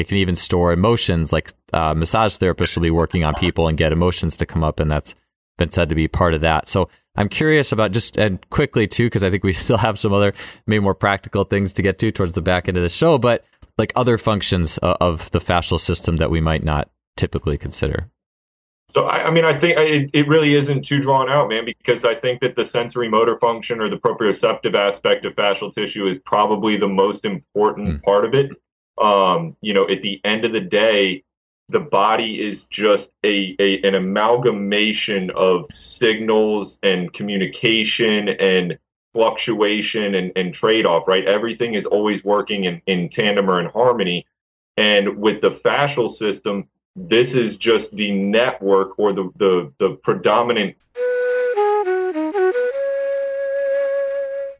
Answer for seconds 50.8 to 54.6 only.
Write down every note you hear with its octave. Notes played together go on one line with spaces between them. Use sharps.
B4
G#4
F#4
D#4
G#4
F#4
B4
C#5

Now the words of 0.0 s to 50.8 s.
It can even store emotions. Like uh, massage therapists will be working on people and get emotions to come up, and that's been said to be part of that. So I'm curious about just and quickly too, because I think we still have some other maybe more practical things to get to towards the back end of the show, but like other functions uh, of the fascial system that we might not typically consider. So I, I mean, I think it, it really isn't too drawn out, man, because I think that the sensory motor function or the proprioceptive aspect of fascial tissue is probably the most important mm. part of it. Um, you know, at the end of the day, the body is just a, a an amalgamation of signals and communication and fluctuation and, and trade-off, right? Everything is always working in, in tandem or in harmony. And with the fascial system, this is just the network or the, the, the predominant